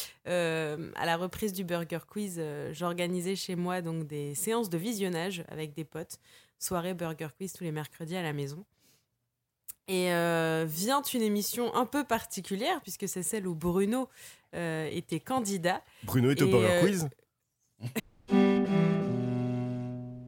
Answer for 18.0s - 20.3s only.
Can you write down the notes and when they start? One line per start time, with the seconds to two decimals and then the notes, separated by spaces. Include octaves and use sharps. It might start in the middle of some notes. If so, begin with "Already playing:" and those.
18.30 G3 B3
18.68 E3 G3
19.05 B2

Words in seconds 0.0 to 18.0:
euh, à la reprise du Burger Quiz, j'organisais chez moi donc des séances de visionnage avec des potes, soirée Burger Quiz tous les mercredis à la maison. Et euh, vient une émission un peu particulière puisque c'est celle où Bruno euh, était candidat. Bruno est au Burger euh, Quiz